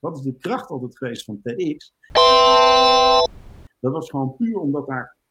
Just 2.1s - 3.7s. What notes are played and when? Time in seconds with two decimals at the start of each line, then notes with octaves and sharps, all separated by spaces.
2.17 B4 E5 G5 A5 C6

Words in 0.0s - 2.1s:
Wat is de kracht altijd geweest van TEDx?